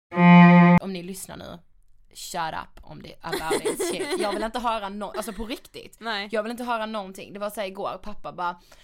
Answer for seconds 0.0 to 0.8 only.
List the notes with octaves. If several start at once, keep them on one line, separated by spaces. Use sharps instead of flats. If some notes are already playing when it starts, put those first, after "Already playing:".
F3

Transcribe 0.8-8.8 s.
Om ni lyssnar nu, shut up om det about it shit. Jag vill inte höra no- alltså på riktigt. Nej. Jag vill inte höra någonting. Det var så här igår, pappa bara,